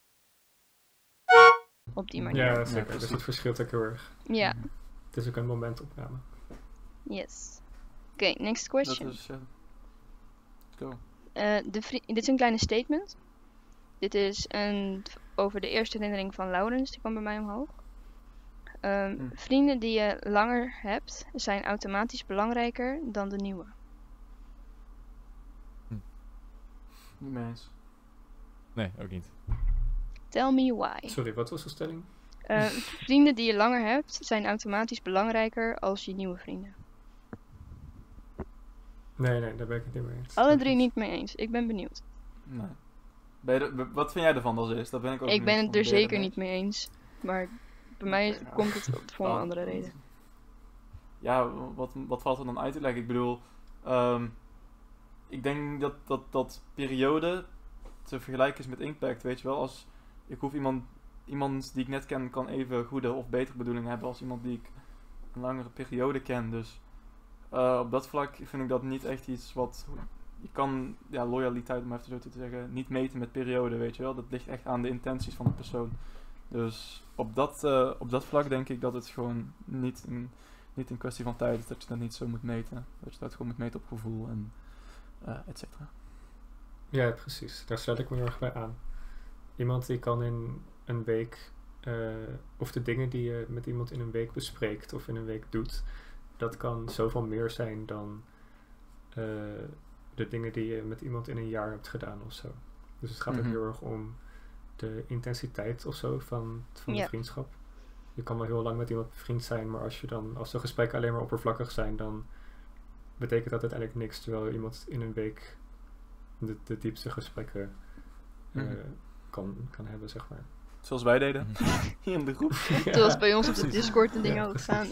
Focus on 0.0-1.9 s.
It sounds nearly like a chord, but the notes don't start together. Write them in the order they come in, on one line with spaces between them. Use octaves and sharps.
F#5 A#4 C#6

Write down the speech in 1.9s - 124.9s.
Op die manier. Ja, zeker. precies. dus het verschilt ook heel erg. Ja. Het is ook een momentopname. yes. Oké, next Dat question. is, ja. Let's go. Eh, de dit is een kleine statement. Dit is een, over de eerste herinnering van Laurens, die kwam bij mij omhoog. Ehm, Hm. Vrienden die je langer hebt, zijn automatisch belangrijker dan de nieuwe. Niet mee eens. Nee, ook niet. Tell me why. Sorry, wat was de stelling? Eh, vrienden die je langer hebt, zijn automatisch belangrijker als je nieuwe vrienden. Nee, nee, daar ben ik het niet mee eens. Alle drie niet mee eens. Ik ben benieuwd. Nee. Ben je er- wat vind jij ervan als eerst? Dat ben ik ook Ik ben het er zeker niet mee eens. Maar bij mij ja. komt het voor een andere reden. Ja, wat, wat valt er dan uit te leggen? Ik bedoel, ehm, ik denk dat, dat dat periode te vergelijken is met impact, weet je wel. Als ik hoef iemand, iemand die ik net ken, kan even goede of betere bedoelingen hebben als iemand die ik een langere periode ken. Dus eh, op dat vlak vind ik dat niet echt iets wat. Je kan ja, loyaliteit, om even zo te zeggen, niet meten met periode, weet je wel. Dat ligt echt aan de intenties van de persoon. Dus op dat, eh, op dat vlak denk ik dat het gewoon niet een, niet een kwestie van tijd is dat je dat niet zo moet meten. Dat je dat gewoon moet meten op gevoel en eh et cetera. Ja, precies. Daar sluit ik me heel erg bij aan. Iemand die kan in een week, of de dingen die je met iemand in een week bespreekt of in een week doet, dat kan zoveel meer zijn dan eh, de dingen die je met iemand in een jaar hebt gedaan of zo. Dus het gaat Mhm. ook heel erg om de intensiteit of zo van, van de Ja. vriendschap. Je kan wel heel lang met iemand bevriend zijn, maar als, je dan, als de gesprekken alleen maar oppervlakkig zijn, dan betekent dat uiteindelijk niks. Terwijl iemand in een week de, de diepste gesprekken eh, Mhm. kan, kan hebben, zeg maar. Zoals wij deden hier in de groep. Zoals bij ons op de. Discord en dingen Ja, ook gaan.